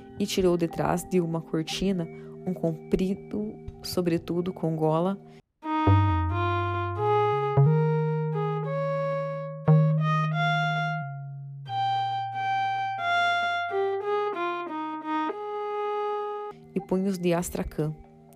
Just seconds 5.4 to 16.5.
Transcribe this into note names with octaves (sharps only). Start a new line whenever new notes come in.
D#4
G2
F2
G2 F4
A#2 G#4
C#3
C#3
D#3 A#4
G#4
C#5
D#3 C#5
D#5
F5
C#3
A#2 G5
G5
G#2 F5
G2
G#2 G4
C3 G#4
D#3
C#3 F4
D#4
D#4
G#4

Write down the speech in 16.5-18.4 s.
e punhos de astracã.